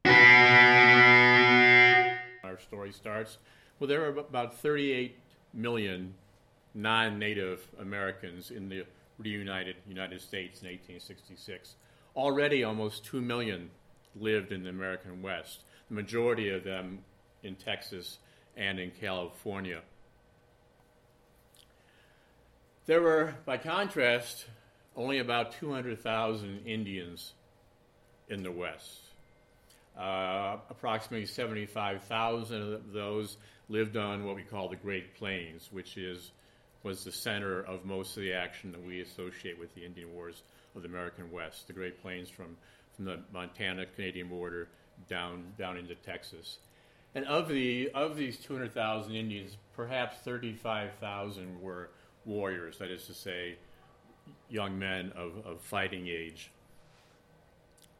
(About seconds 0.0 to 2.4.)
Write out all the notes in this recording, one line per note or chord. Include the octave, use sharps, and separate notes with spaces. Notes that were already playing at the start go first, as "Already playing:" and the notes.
F#4 B4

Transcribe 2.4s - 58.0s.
our story starts? Well, there were about 38 million non native Americans in the reunited United States in 1866. Already, almost 2 million lived in the American West, the majority of them in Texas and in California. There were, by contrast, only about 200,000 Indians in the West. Uh, approximately 75,000 of those lived on what we call the Great Plains, which is was the center of most of the action that we associate with the Indian Wars of the American West, the Great Plains from, from the Montana Canadian border down down into Texas. And of the of these 200,000 Indians, perhaps 35,000 were warriors, that is to say, young men of, of fighting age.